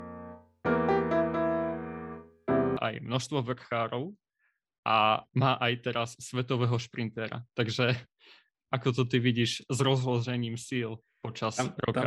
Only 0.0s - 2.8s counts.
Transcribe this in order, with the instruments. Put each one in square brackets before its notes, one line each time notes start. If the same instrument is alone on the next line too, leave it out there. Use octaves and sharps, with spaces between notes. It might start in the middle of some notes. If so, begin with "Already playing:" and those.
Already playing: [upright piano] F2 A#3
E2 E3 A#3 A#4
G4
E4
E4
E2 C3 G3 E4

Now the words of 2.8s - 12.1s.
aj množstvo vrchárov a má aj teraz svetového šprintera. Takže ako to ty vidíš s rozložením síl počas tam, roka?